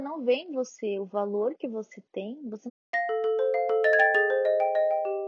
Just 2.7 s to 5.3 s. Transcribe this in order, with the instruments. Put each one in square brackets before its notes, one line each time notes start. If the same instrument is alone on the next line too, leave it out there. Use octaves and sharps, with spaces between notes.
[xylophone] F5 A#6
A4
A4
C5
F5
A4
D#5 A6
G#6
G5 A6
G#4 A6
C5
D#5
G5
D#5
G5
G4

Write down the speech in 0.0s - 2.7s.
não vê em você o valor que você tem, você